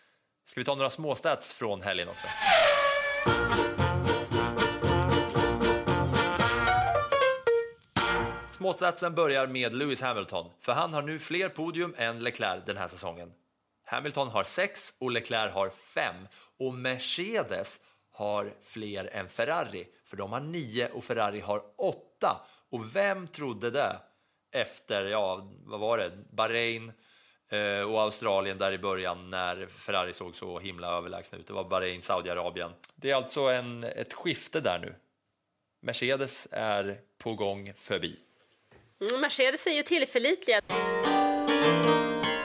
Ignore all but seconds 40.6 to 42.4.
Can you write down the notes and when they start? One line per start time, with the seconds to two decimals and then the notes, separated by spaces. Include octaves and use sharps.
40.69 F#3 G#3 F#4 A#4
41.03 B3 D4 G4
41.47 C#4 D4 A#4 B4 C#5 D5
41.61 E3 A#3 B4 C5 E5 A5
41.83 A#3 D#4
42.23 F4 C#5 B5 C6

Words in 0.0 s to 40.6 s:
Ska vi ta några småstats från helgen också? Småsatsen börjar med Lewis Hamilton, för han har nu fler podium än Leclerc den här säsongen. Hamilton har sex och Leclerc har fem och Mercedes har fler än Ferrari, för de har nio och Ferrari har åtta. Och vem trodde det efter, ja, vad var det, Bahrain eh, och Australien där i början när Ferrari såg så himla överlägsna ut. Det var Bahrain, Saudiarabien. Det är alltså en, ett skifte där nu. Mercedes är på gång förbi. Mm, Mercedes är ju tillförlitliga.